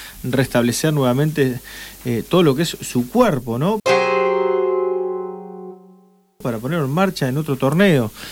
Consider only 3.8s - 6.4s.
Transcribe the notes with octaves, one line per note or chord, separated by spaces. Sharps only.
F#3 G4 G#4 C5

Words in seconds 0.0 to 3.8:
restablecer nuevamente eh, todo lo que es su cuerpo, ¿no?